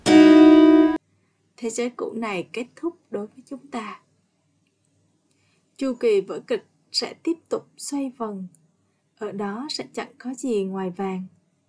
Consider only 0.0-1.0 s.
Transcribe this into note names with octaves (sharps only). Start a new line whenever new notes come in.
D#4 E4 F#4